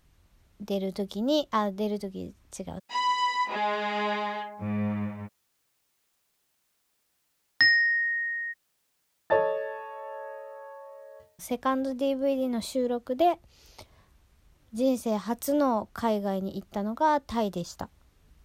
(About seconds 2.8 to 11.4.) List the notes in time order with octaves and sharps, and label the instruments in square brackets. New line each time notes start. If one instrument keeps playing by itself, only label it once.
[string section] B5
G#3
G#2
[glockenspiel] A#6
[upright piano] A4 C#5 D#5 A5 A6